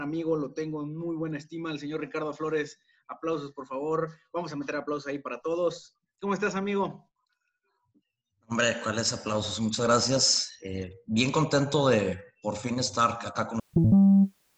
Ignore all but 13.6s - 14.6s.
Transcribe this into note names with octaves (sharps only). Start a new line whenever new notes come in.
E3
A2
G3